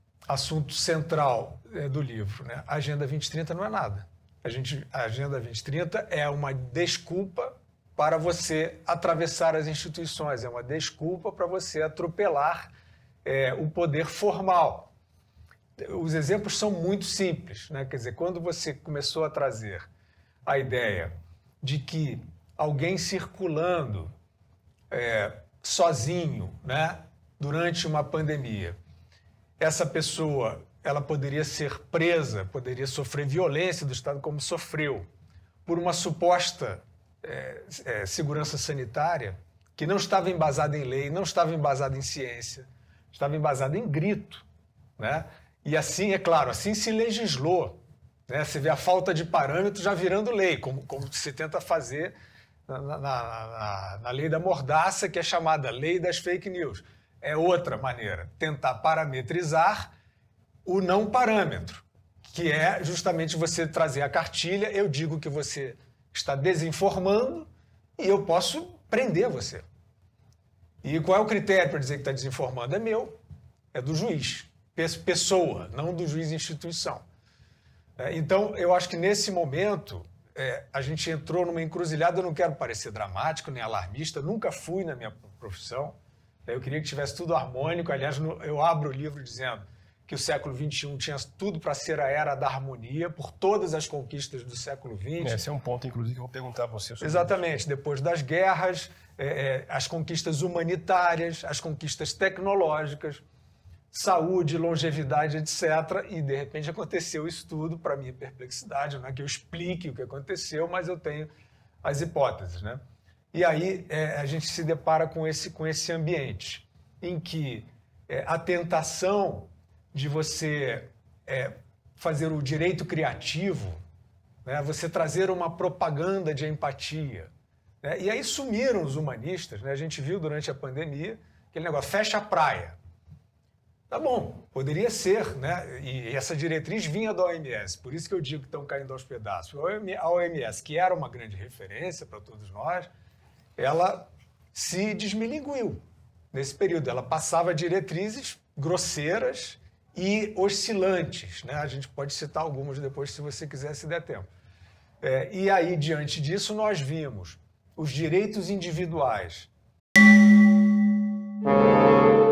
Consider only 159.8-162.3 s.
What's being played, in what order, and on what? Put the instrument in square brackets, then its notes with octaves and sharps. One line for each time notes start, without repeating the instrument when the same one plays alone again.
[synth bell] G#3 [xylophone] B6
[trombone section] D#2 G#2 C#3 [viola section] A4